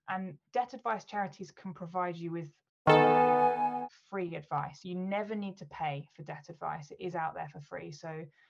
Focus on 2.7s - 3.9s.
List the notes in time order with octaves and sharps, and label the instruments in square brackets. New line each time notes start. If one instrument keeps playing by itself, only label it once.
[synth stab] D#3 A4 [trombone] B3 [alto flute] G#5